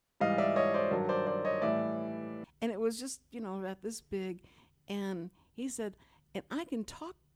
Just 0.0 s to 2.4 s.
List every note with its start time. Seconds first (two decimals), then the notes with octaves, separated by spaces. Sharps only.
0.20 G#2 E3 G3 D#5 F5
0.38 D5 E5
0.56 C#5 D#5
0.74 C5 D5
0.91 G2 D#3 F#3
1.09 C5 D5
1.27 C5 D5
1.45 C#5 D#5
1.62 A2 E3 G3 D5 E5